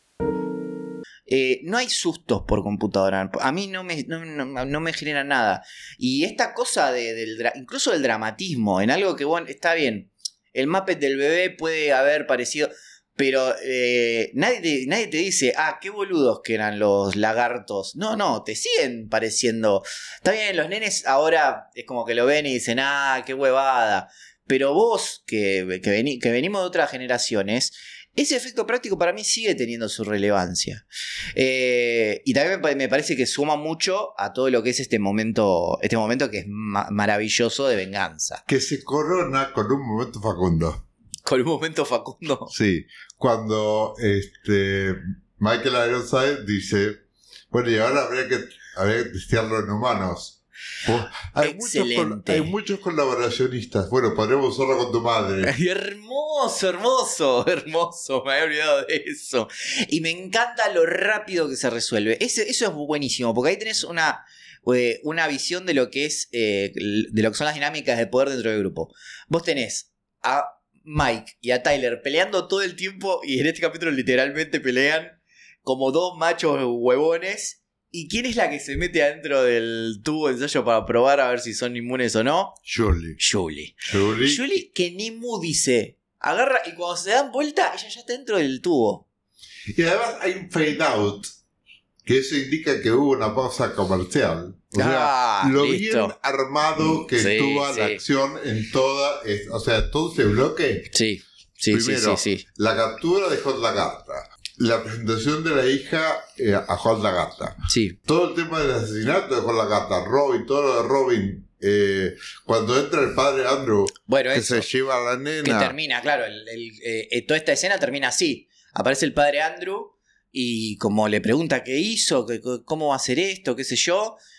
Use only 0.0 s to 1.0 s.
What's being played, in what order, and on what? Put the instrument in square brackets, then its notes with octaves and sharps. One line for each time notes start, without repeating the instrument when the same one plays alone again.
[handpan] D#3 F#3 C4 D#4 A4 [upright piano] A#4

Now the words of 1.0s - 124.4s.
Eh, no hay sustos por computadora. A mí no me, no, no- no me genera nada. Y esta cosa de- del incluso del dramatismo, en algo que bueno, está bien. El Muppet del bebé puede haber parecido. Pero eh, nadie, te, nadie te dice, ah, qué boludos que eran los lagartos. No, no, te siguen pareciendo. Está bien, los nenes ahora es como que lo ven y dicen, ah, qué huevada. Pero vos, que, que, que venimos de otras generaciones, ese efecto práctico para mí sigue teniendo su relevancia. Eh, y también me pa- me parece que suma mucho a todo lo que es este momento, este momento que es ma- maravilloso de venganza. Que se corona con un momento facundo. Con un momento facundo. Sí, cuando este Michael Ironside dice, bueno, y ahora habría que, habría que testearlo en humanos. Hay, muchos, hay muchos colaboracionistas. Bueno, podremos usarlo con tu madre. Hermoso, hermoso, hermoso. Me había olvidado de eso. Y me encanta lo rápido que se resuelve. Ese- eso es buenísimo, porque ahí tenés una, eh, una visión de lo que es eh, de lo que son las dinámicas de poder dentro del grupo. Vos tenés a Mike y a Tyler peleando todo el tiempo, y en este capítulo literalmente pelean como dos machos huevones. ¿Y quién es la que se mete adentro del tubo de ensayo para probar a ver si son inmunes o no? Julie. Julie. Julie. Julie que ni mu dice. Agarra y cuando se dan vuelta, ella ya está dentro del tubo. Y además hay un fade out. Que eso indica que hubo una pausa comercial. O sea, Ah, lo listo. bien armado que Sí, estuvo la acción en toda. o sea, todo ese bloque. Sí, sí, Primero, sí, sí, sí. La captura de Hot Lagarta. La presentación de la hija eh, a Hot Lagarta. Sí, Todo el tema del asesinato de Hot Lagarta. Robin, todo lo de Robin. eh, cuando entra el padre Andrew, Bueno, que eso. se lleva a la Que nena. termina, claro. el- el, eh, toda esta escena termina así. Aparece el padre Andrew y como le pregunta qué hizo, qué- cómo va a hacer esto, qué sé yo.